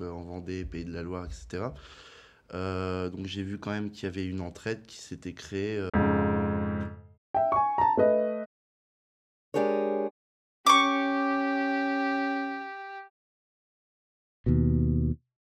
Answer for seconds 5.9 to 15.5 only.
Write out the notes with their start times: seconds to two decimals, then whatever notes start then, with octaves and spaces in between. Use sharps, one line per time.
5.94 F2 G#2 C#3
7.34 E5 G5
7.52 G#5 C#6
7.78 A5 A#5
7.97 A3 B4 D#5
9.54 G#3 D4 G4 G#4 A#4 C#5
10.67 C#4 G4 C#6 D6
14.46 D#2 B2